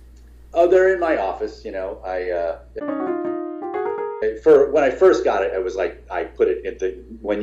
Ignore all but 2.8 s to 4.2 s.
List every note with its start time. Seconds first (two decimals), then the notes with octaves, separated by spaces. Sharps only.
2.81 D4
2.88 C#4 D#4
3.00 F#4
3.07 D#4 F4
3.25 D#4 F4
3.62 F4 G4
3.74 F#4 G#4
3.85 G#4 A#4
3.98 G#4 A#4